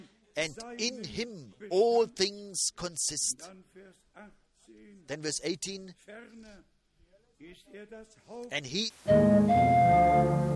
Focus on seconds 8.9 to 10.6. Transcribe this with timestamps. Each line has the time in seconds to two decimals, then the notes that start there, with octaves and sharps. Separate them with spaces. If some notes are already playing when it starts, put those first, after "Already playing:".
9.08 D#2 A2 G#3 D#5
9.48 F2 B2 F5
9.83 D2 F3